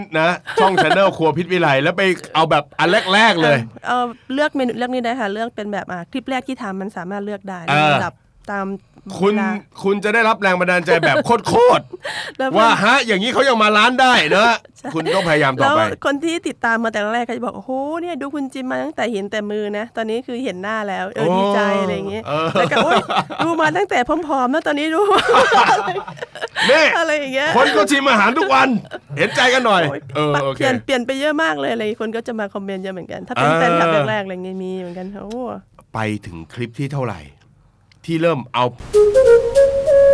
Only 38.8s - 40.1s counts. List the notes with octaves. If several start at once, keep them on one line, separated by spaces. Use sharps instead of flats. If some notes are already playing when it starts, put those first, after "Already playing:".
G#4
C5
A#4
C#5
D#5
C#5